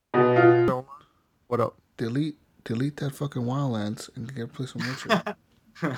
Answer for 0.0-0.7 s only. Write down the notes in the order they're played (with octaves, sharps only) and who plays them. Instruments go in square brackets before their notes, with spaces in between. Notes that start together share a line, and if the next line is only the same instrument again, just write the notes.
[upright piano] B2
F4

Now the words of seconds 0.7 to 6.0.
are online, what up? delete delete that fucking Wildlands and get play some Witcher.